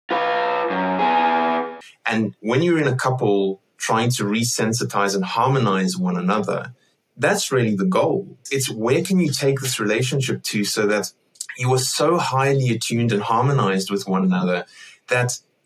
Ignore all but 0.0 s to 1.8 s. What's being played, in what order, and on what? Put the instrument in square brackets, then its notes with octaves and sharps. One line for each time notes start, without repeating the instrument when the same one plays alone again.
[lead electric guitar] F4 B4
F#2
B3 G#4